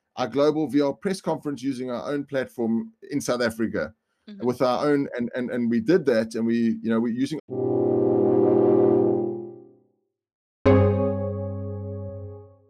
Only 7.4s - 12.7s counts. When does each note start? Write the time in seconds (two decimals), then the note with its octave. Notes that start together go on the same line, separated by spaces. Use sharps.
7.51 G#2 B2 C#4 F4 G4
10.66 G2 C4 G#4 C#5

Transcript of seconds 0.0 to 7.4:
our global VR press conference using our own platform in South Africa mm-hmm. with our own and and and we did that and we you know we're using